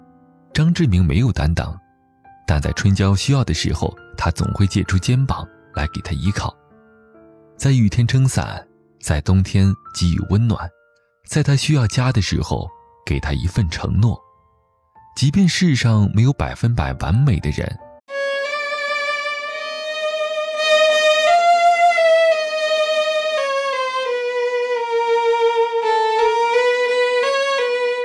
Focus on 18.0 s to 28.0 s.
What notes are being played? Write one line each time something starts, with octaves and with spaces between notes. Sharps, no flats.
C#5
D5
D#5
D#5
D#5
F5
E5
D#5
C#5
C5
B4
A#4
A4
A#4
B4
B4
C#5
B4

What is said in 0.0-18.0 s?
张志明没有担当，但在春娇需要的时候，他总会借出肩膀来给她依靠，在雨天撑伞，在冬天给予温暖，在他需要家的时候给他一份承诺。即便世上没有百分百完美的人，